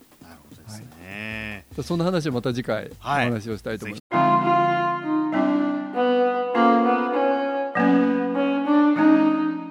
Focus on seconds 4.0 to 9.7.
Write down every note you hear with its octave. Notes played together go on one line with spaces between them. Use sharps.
D3 F3 G#3 C4 D#4 F4
F4
D#4
G3 C4 D4 E4
B3
A#3 C#4 F4 A4 C5
B3
C#4
F#3 A#3 B3 C#4
C#4
D4
F3 A3 C#4 D#4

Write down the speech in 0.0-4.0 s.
なるほどですね。はい、そんな話をまた次回お話をしたいと思います。